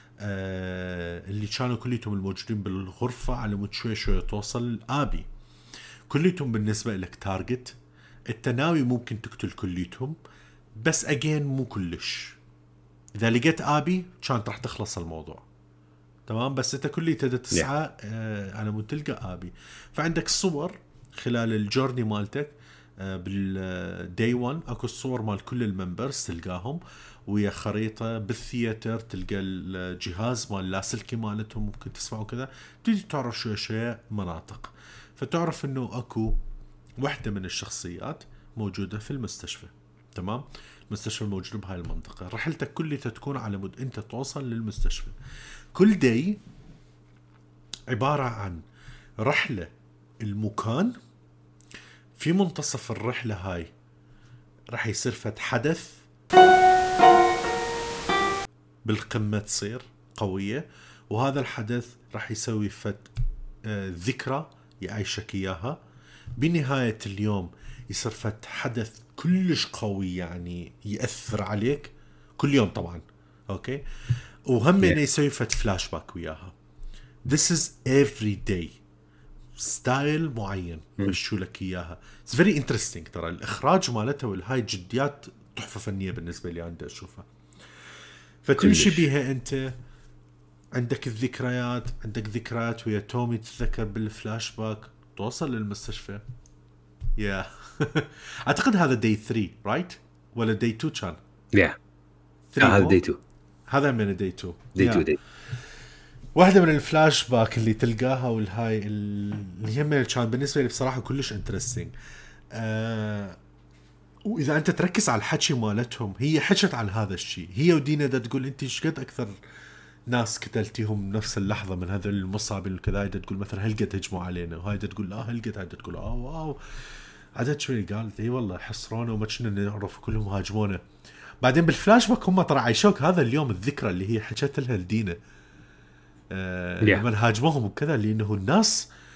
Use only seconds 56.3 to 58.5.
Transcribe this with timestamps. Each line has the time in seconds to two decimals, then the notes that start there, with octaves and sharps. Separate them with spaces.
56.33 F#4 F#5
56.99 F4 A#4 F#5
57.44 A#4
58.09 G4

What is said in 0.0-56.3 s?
آه، اللي كانوا كليتهم الموجودين بالغرفة على مود شوي شوي توصل. لابي كليتهم بالنسبة لك target أنت ناوي ممكن تقتل كليتهم بس again مو كلش. إذا لقيت آبي كانت راح تخلص الموضوع. تمام؟ بس أنت كلي تبدا تسعى آه على مود تلقى آبي. فعندك صور خلال ال journey مالتك. بال day 1 اكو الصور مال كل ال members تلقاهم. ويا خريطة بال theater تلقى الجهاز مال اللاسلكي مالتهم ممكن تسمعوا كذا تجي تعرف شوي شوي مناطق. فتعرف انه اكو واحدة من الشخصيات موجودة في المستشفى. تمام؟ المستشفى الموجود بهاي المنطقة. رحلتك كلها تكون على مود انت توصل للمستشفى. كل دي عبارة عن رحلة المكان في منتصف الرحلة هاي راح يصير فد حدث